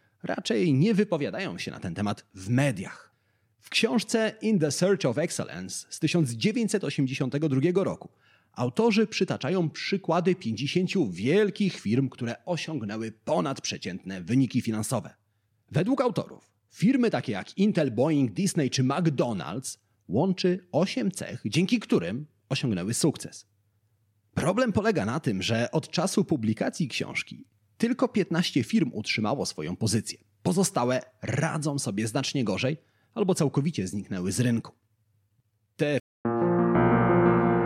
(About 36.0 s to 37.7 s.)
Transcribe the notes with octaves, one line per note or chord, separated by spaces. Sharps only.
A#2
F3
A#3
B1
A#2
F3
A#3